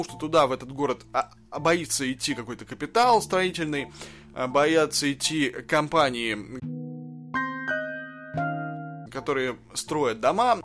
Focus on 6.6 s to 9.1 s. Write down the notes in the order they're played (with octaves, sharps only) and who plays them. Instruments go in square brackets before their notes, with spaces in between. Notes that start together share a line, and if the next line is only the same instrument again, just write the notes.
[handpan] D#3 B3
[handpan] C4 [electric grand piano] C6 G6 A#6
[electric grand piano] D#5 F#6 G6
[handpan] D#3 C#4 F5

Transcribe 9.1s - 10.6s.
которые строят дома.